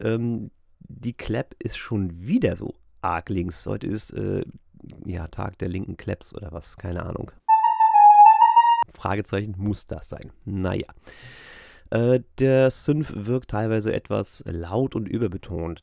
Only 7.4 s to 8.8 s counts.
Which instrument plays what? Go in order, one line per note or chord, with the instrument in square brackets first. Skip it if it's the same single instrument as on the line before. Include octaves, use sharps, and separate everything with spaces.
[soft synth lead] A5
A#5
A5
G#5
G#5
A5
A#5
A#5